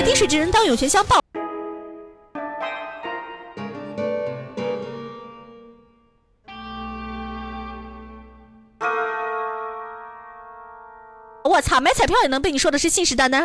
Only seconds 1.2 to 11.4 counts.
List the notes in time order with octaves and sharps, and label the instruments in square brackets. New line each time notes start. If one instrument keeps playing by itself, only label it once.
[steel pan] E4 G#4 D#5
D4 E5
E5 G5 G#5 C6 D#6 E6
F4 A#4 A#5
[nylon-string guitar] C#3 G#3 A#4
D4
A3 B4 D5
C3
C#3 G3 A#3 B4
A#3
[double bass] B1 A3 [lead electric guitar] G4
[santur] A3 A#3 A#4 D#6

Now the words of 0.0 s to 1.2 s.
滴水之恩当涌泉相报。